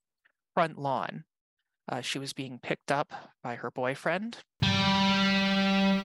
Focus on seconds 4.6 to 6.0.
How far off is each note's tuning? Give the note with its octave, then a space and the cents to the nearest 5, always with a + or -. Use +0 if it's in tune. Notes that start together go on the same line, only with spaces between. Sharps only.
G3 -10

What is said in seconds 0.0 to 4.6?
Front lawn. Uh, she was being picked up by her boyfriend